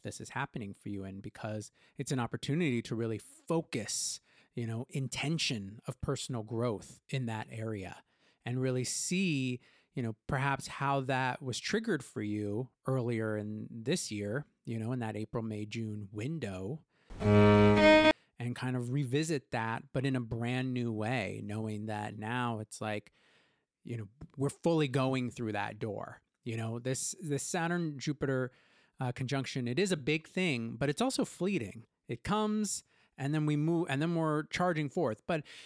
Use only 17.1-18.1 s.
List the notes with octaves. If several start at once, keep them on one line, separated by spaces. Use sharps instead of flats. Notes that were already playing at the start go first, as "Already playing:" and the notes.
G#2
D#4